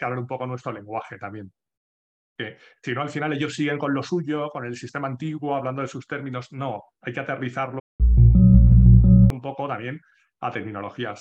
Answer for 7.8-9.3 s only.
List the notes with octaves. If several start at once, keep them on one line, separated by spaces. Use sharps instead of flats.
A#1
A#2
F#3
A#1
A#1
A#2
F#3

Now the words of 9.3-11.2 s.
un poco también a tecnologías